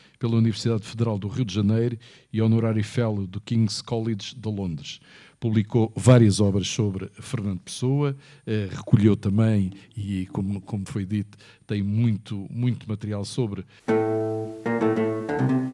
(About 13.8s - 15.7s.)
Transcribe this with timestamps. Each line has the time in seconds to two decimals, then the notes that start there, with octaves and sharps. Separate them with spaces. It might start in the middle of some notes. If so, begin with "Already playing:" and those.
13.88 A2 A3
14.66 A#2 A#3
14.81 A2 A3
14.96 A2 A3
15.29 D2 D3
15.39 C2 C3
15.49 C3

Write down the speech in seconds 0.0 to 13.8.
pela Universidade Federal do Rio de Janeiro e honorário fellow do King's College de Londres. Publicou várias obras sobre Fernando Pessoa, eh, recolheu também, e como, como foi dito, tem muito, muito material sobre